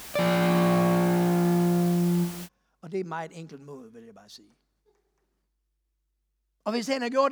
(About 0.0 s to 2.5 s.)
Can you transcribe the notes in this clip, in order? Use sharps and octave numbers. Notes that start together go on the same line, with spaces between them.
F3 D5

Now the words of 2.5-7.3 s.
Og det er en meget enkel måde, vil jeg bare sige. Og hvis han har gjort